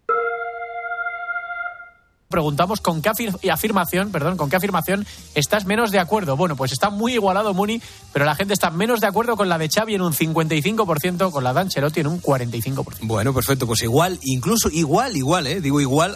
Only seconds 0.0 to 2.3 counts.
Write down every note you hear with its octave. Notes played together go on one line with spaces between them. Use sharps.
A#4 F5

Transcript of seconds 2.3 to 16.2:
Preguntamos con qué afir- afirmación, perdón, con qué afirmación estás menos de acuerdo. Bueno, pues está muy igualado Muni, pero la gente está menos de acuerdo con la de Xavi en un 55%, con la de Ancelotti en un 45%. Bueno, perfecto. Pues igual, incluso igual, igual, ¿eh? Digo igual,